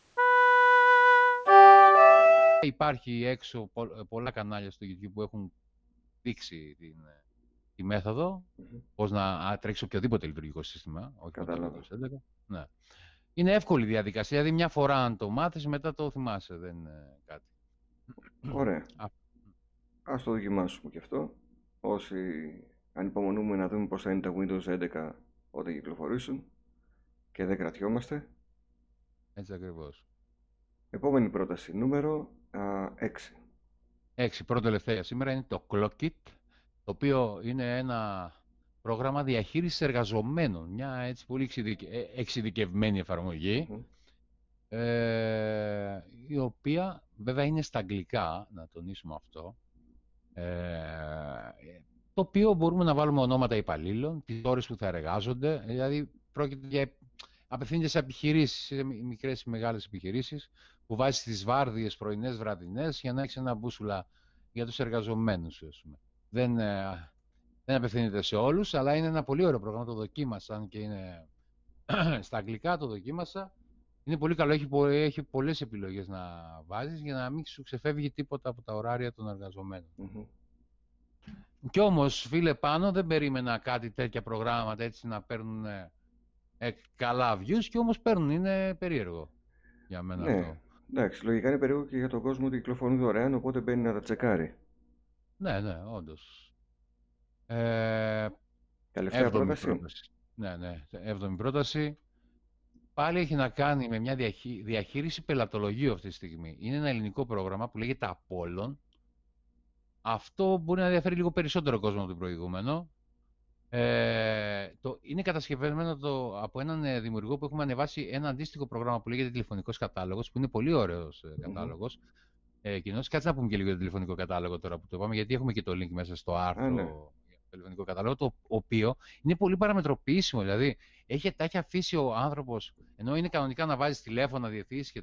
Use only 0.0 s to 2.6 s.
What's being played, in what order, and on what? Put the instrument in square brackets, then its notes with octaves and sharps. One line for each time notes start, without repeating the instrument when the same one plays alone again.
[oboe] B4
[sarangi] G4 [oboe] D5
[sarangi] E5